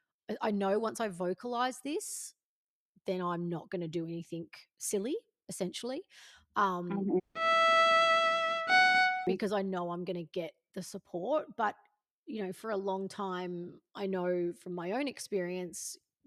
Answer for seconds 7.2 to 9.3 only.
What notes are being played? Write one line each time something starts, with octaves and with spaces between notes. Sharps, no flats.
E5
F#5